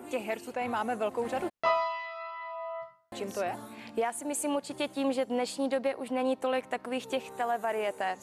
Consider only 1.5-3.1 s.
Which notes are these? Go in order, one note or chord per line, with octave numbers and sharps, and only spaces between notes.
E5 B5 D#6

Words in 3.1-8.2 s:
Čím to je? Já si myslím určitě tím, že v dnešní době už není tolik takových těch televarieté,